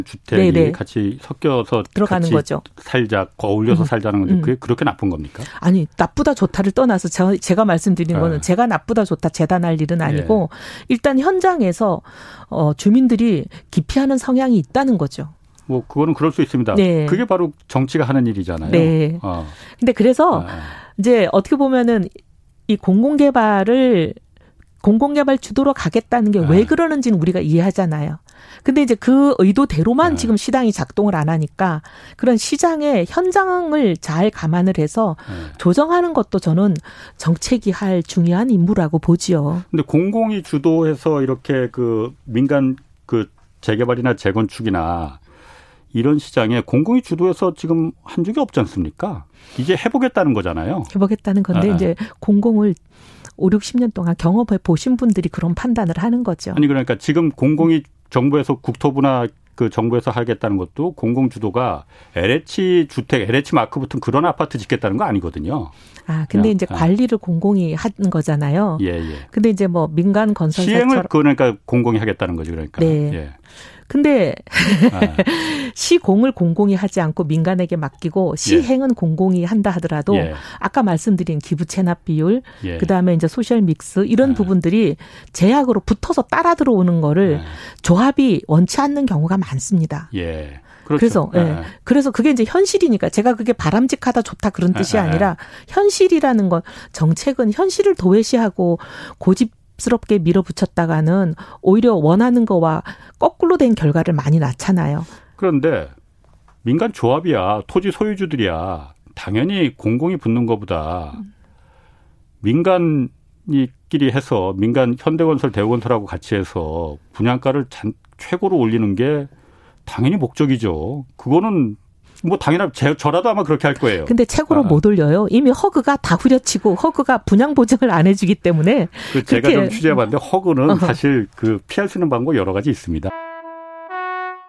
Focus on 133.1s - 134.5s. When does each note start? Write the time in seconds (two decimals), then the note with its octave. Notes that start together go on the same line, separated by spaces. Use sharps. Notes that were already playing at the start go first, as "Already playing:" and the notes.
Already playing: E4
133.42 E4
133.89 F#4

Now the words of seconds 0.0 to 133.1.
주택이 음. 같이 섞여서 들어가는 같이 거죠. 살자, 어울려서 음. 살자는 건데 음. 그게 그렇게 나쁜 겁니까? 아니 나쁘다 좋다를 떠나서 제가, 제가 말씀드린 거는 네. 제가 나쁘다 좋다 재단할 일은 아니고 네. 일단 현장에서 어, 주민들이 기피하는 성향이 있다는 거죠. 뭐 그거는 그럴 수 있습니다. 네. 그게 바로 정치가 하는 일이잖아요. 네. 어. 근데 그래서 아. 이제 어떻게 보면은 이 공공개발을 공공개발 주도로 가겠다는 게왜 네. 그러는지는 우리가 이해하잖아요. 근데 이제 그 의도대로만 네. 지금 시장이 작동을 안 하니까 그런 시장의 현장을 잘 감안을 해서 네. 조정하는 것도 저는 정책이 할 중요한 임무라고 보지요. 근데 공공이 주도해서 이렇게 그 민간 그 재개발이나 재건축이나 이런 시장에 공공이 주도해서 지금 한 적이 없지 않습니까? 이제 해보겠다는 거잖아요. 해보겠다는 건데 네. 이제 공공을 5, 60년 동안 경험해 보신 분들이 그런 판단을 하는 거죠. 아니 그러니까 지금 공공이 정부에서 국토부나 그 정부에서 하겠다는 것도 공공 주도가 LH 주택, LH 마크 붙은 그런 아파트 짓겠다는 거 아니거든요. 아, 근데 이제 아. 관리를 공공이 하는 거잖아요. 예, 예. 근데 이제 뭐 민간 건설사처럼 시행을 그러니까 공공이 하겠다는 거죠, 그러니까. 네. 예. 근데 아. 시공을 공공이 하지 않고 민간에게 맡기고 시행은 예. 공공이 한다 하더라도 예. 아까 말씀드린 기부 체납 비율 예. 그다음에 이제 소셜 믹스 이런 아. 부분들이 제약으로 붙어서 따라 들어오는 거를 아. 조합이 원치 않는 경우가 많습니다. 예. 그렇죠. 그래서 예. 네. 그래서 그게 이제 현실이니까 제가 그게 바람직하다 좋다 그런 뜻이 아니라 현실이라는 건 정책은 현실을 도외시하고 고집 스럽게 밀어붙였다가는 오히려 원하는 거와 거꾸로 된 결과를 많이 낳잖아요. 그런데 민간 조합이야 토지 소유주들이야 당연히 공공이 붙는 것보다 민간이끼리 해서 민간 현대건설 대우건설하고 같이 해서 분양가를 최고로 올리는 게 당연히 목적이죠. 그거는 뭐 당연한 제, 저라도 아마 그렇게 할 거예요. 근데 최고로 아. 못 올려요. 이미 허그가 다 후려치고 허그가 분양 보증을 안 해주기 때문에. 그 제가 좀 취재해봤는데 허그는 어허. 사실 그 피할 수 있는 방법 여러 가지 있습니다.